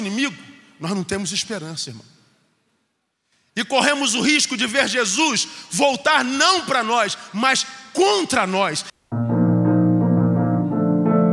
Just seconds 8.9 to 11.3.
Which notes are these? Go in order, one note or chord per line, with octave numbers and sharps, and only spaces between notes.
A#2
F3 A#3 D#4
A#2
F3 A#3 D#4
A#2
F3 A#3 D#4
A#2
F3 A#3 D#4
D3
F3 A3 D4
D3
F3 A3 D4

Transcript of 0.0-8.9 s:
inimigo, nós não temos esperança, irmão. E corremos o risco de ver Jesus voltar não para nós, mas contra nós,